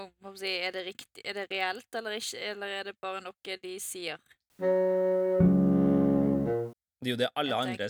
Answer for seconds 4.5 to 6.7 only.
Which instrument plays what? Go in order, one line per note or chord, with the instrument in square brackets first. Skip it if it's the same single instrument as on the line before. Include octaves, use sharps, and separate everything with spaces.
[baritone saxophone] F#3
[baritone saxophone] C#2 [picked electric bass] F#3
[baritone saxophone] A#2